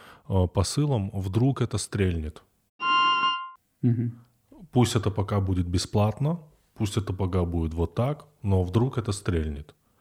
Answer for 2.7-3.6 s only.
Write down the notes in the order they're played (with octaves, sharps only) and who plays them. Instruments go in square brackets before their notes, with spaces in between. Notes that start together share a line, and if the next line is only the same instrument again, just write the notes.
[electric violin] C6 F6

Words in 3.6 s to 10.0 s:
Угу. Пусть это пока будет бесплатно, пусть это пока будет вот так, но вдруг это стрельнет.